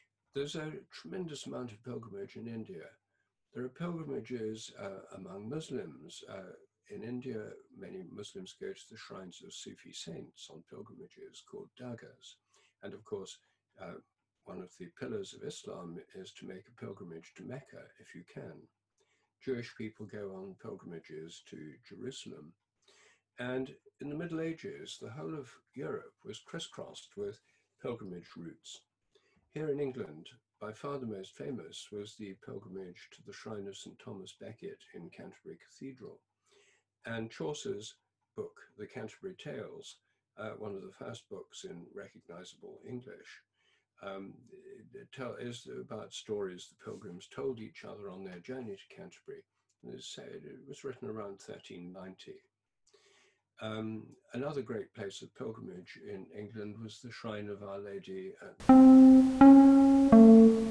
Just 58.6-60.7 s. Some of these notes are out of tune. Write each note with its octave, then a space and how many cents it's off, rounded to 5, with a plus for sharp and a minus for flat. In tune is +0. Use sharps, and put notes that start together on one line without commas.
C4 +0
C#4 -25
A3 +35